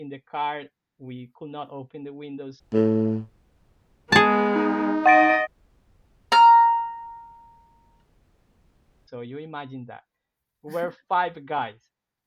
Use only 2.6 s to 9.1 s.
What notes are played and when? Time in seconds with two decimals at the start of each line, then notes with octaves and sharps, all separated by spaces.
2.73 A2
4.12 G#3 B3 G#4 A5
4.56 D#4
5.06 D#5 F#5 A6 D7
6.32 A#5 F6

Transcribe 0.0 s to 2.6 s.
in the car, we could not open the windows.